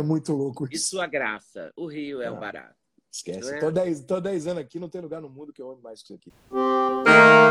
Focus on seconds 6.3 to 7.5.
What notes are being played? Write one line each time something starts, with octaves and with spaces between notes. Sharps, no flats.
C4 G4
D#3 A3 A#3 D#4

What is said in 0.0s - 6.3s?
É muito louco isso. E sua graça. O Rio é, é. o barato. Esquece. É? Tô 10 tô dez anos aqui, não tem lugar no mundo que eu ame mais que isso aqui.